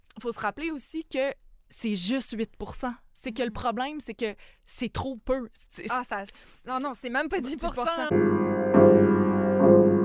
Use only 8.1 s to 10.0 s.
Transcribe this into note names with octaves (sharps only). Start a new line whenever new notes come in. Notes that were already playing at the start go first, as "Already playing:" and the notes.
Already playing: G#1 G2 F3 G#3
G#1 G2 F3 G#3
G#1 G2 F3 G#3